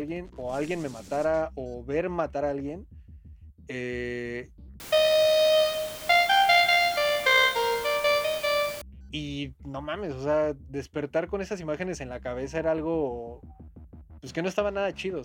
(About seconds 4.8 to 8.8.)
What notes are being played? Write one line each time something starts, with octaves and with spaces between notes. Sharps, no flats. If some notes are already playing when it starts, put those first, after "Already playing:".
D#5
F5
G5
F5
F5
D5
C5
A#4
D5
D5
D#5
D5